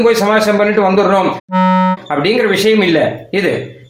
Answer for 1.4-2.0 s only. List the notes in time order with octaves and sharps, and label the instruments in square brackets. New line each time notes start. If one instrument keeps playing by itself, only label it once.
[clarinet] F#3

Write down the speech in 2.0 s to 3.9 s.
அப்படிங்கிற விஷயம் இல்லை. இது